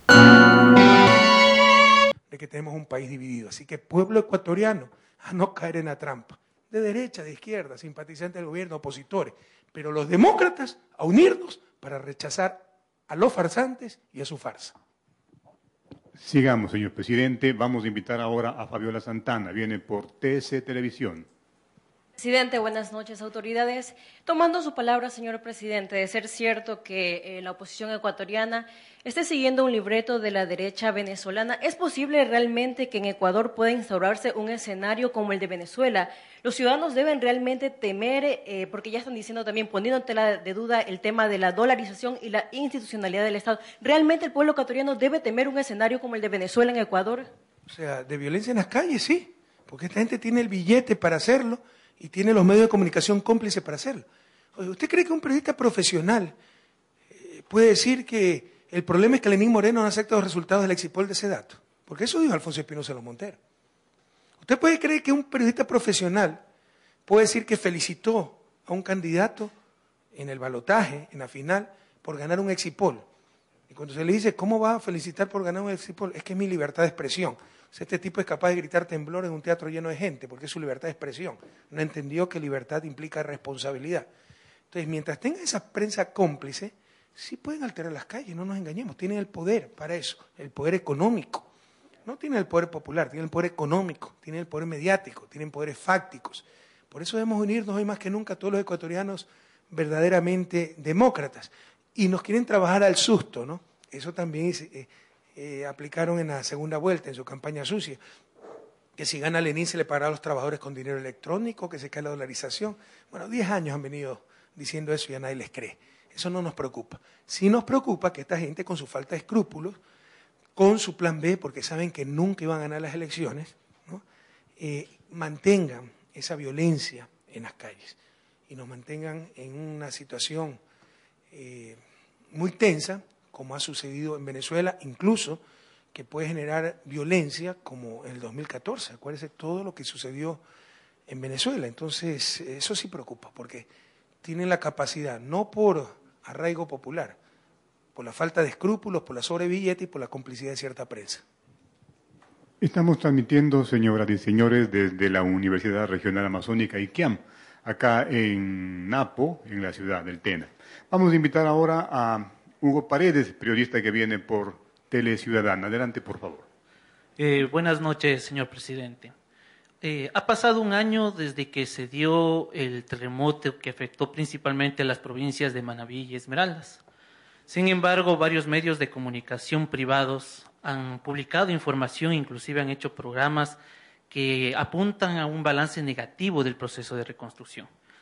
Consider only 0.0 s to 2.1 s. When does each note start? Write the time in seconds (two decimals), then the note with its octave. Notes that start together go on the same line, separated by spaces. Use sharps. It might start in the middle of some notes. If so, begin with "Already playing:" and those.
0.09 A#2 F#3 B3 C#4 F6 F#6
0.77 G3
1.07 A3 C#5 B5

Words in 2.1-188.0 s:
de que tenemos un país dividido. Así que pueblo ecuatoriano, a no caer en la trampa, de derecha, de izquierda, simpatizantes del gobierno, opositores, pero los demócratas a unirnos para rechazar a los farsantes y a su farsa. Sigamos, señor presidente. Vamos a invitar ahora a Fabiola Santana. Viene por TC Televisión. Presidente, buenas noches, autoridades. Tomando su palabra, señor presidente, de ser cierto que eh, la oposición ecuatoriana esté siguiendo un libreto de la derecha venezolana, ¿es posible realmente que en Ecuador pueda instaurarse un escenario como el de Venezuela? Los ciudadanos deben realmente temer, eh, porque ya están diciendo también, poniendo en de duda el tema de la dolarización y la institucionalidad del Estado. ¿Realmente el pueblo ecuatoriano debe temer un escenario como el de Venezuela en Ecuador? O sea, de violencia en las calles, sí, porque esta gente tiene el billete para hacerlo y tiene los medios de comunicación cómplices para hacerlo. ¿Usted cree que un periodista profesional eh, puede decir que el problema es que Lenín Moreno no acepta los resultados del exipol de ese dato? Porque eso dijo Alfonso Espinosa los Monteros. ¿Usted puede creer que un periodista profesional puede decir que felicitó a un candidato en el balotaje, en la final, por ganar un exipol? Y cuando se le dice, ¿cómo va a felicitar por ganar un exipol? Es que es mi libertad de expresión. Este tipo es capaz de gritar temblor en un teatro lleno de gente, porque es su libertad de expresión. No entendió que libertad implica responsabilidad. Entonces, mientras tenga esa prensa cómplice, sí pueden alterar las calles, no nos engañemos. Tienen el poder para eso, el poder económico. No tienen el poder popular, tienen el poder económico, tienen el poder mediático, tienen poderes fácticos. Por eso debemos unirnos hoy más que nunca todos los ecuatorianos verdaderamente demócratas. Y nos quieren trabajar al susto, ¿no? Eso también eh, eh, aplicaron en la segunda vuelta, en su campaña sucia. Que si gana Lenín se le pagará a los trabajadores con dinero electrónico, que se cae la dolarización. Bueno, diez años han venido diciendo eso y a nadie les cree. Eso no nos preocupa. Sí nos preocupa que esta gente, con su falta de escrúpulos, con su plan B, porque saben que nunca iban a ganar las elecciones, ¿no? eh, mantengan esa violencia en las calles y nos mantengan en una situación eh, muy tensa, como ha sucedido en Venezuela, incluso que puede generar violencia como en el 2014. Acuérdense todo lo que sucedió en Venezuela. Entonces, eso sí preocupa, porque tienen la capacidad, no por arraigo popular, por la falta de escrúpulos, por la sobrebillete y por la complicidad de cierta prensa. Estamos transmitiendo, señoras y señores, desde la Universidad Regional Amazónica IQUIAM, acá en Napo, en la ciudad del Tena. Vamos a invitar ahora a Hugo Paredes, periodista que viene por Tele Ciudadana. Adelante, por favor. Eh, buenas noches, señor presidente. Eh, ha pasado un año desde que se dio el terremoto que afectó principalmente las provincias de Manabí y Esmeraldas. Sin embargo, varios medios de comunicación privados han publicado información, inclusive han hecho programas que apuntan a un balance negativo del proceso de reconstrucción.